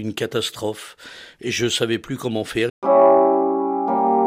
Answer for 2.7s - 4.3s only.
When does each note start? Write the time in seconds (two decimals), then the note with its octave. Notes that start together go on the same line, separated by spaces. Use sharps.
2.83 G3 C#4 E4
3.88 G3 A#3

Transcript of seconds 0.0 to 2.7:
une catastrophe. Et je savais plus comment faire.